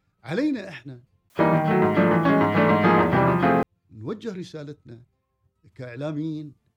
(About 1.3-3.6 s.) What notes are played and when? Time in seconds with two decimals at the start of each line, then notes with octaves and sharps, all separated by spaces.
1.39 E3 G3 A#3 D#4
1.53 D#3
1.68 F#3 A3
1.82 G#2
1.97 F3 A3 D4
2.11 E3
2.25 G#3 C#4
2.41 G#2
2.54 E3 A3 D4
2.69 G#2
2.84 F3 A#3 D#4 G#4
2.98 E2
3.13 C3 E3 G3
3.27 F3
3.42 A3 C4 F4 G#4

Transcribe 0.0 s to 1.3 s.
علينا إحنا